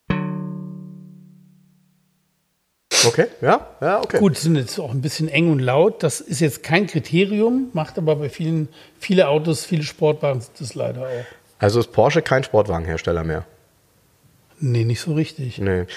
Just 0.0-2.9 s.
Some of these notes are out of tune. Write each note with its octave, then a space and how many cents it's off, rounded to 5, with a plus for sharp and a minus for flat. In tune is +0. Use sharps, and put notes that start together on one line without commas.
D3 +35 F#3 +0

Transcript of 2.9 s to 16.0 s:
Okay, ja, ja, okay. Gut, sind jetzt auch ein bisschen eng und laut. Das ist jetzt kein Kriterium, macht aber bei vielen, viele Autos, viele Sportwagen sind das leider auch. Also ist Porsche kein Sportwagenhersteller mehr. Nee, nicht so richtig. Nee.